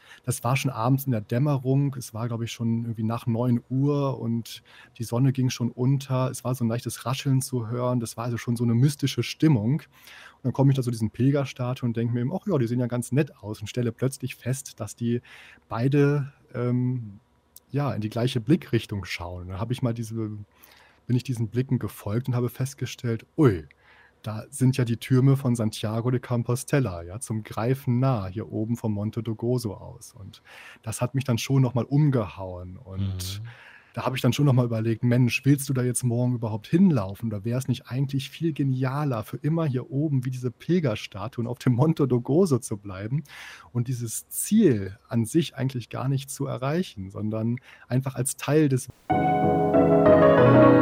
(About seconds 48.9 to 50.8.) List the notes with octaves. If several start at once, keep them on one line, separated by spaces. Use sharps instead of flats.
F#2 C#3 E3 G#3 F#5
F#2 C#3 E3 G#3
F#2 C#3 E3 G#3 E5
F#2 C#3 E3 G#3 D#5
C#5
B2 A3 B4
C#4
D#4
C#4